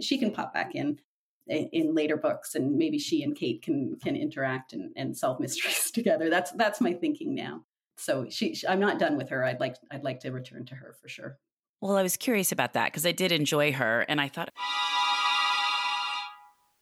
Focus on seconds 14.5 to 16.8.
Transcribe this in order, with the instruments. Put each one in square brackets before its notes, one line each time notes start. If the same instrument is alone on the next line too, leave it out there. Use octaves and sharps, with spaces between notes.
[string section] G#5 B5 D6 D#6 F6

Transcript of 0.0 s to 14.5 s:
she can pop back in in later books and maybe she and kate can can interact and, and solve mysteries together. That's that's my thinking now. So she, she, i'm not done with her. I'd like i'd like to return to her for sure. Well i was curious about that because i did enjoy her and i thought